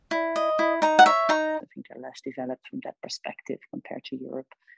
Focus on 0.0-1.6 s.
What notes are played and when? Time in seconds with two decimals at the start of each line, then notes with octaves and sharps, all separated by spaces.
0.11 E4
0.36 D#5
0.59 E4
0.82 D#4 A#5
0.99 F#5
1.06 C#5 E5
1.29 D#4 A#5